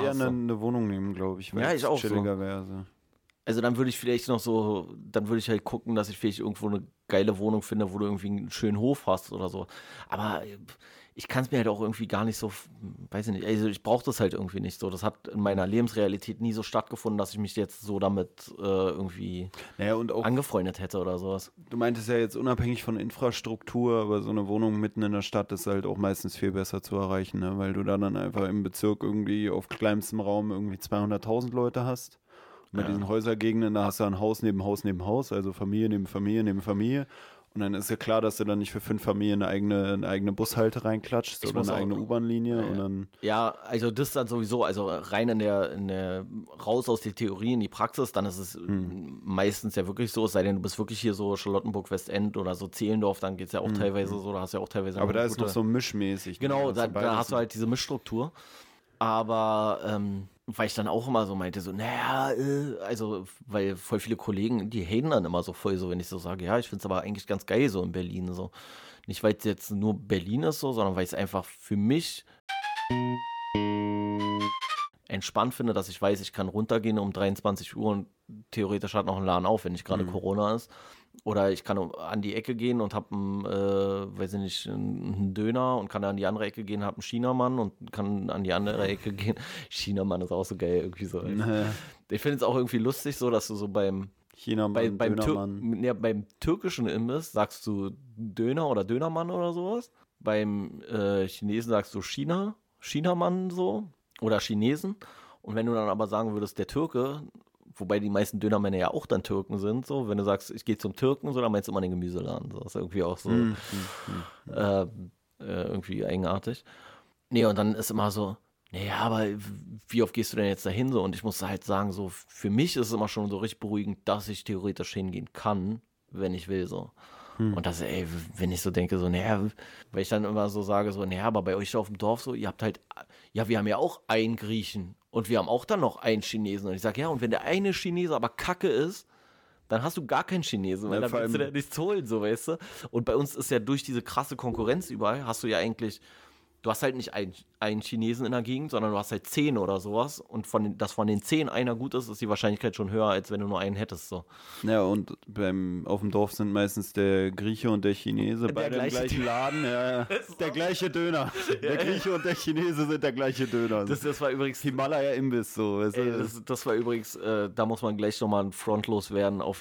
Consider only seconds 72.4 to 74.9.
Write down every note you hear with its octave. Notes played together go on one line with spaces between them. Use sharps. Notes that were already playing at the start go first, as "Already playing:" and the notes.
G5
G#5
A5
B2 A#5
G#2
B5
C6
C6
D#6
D6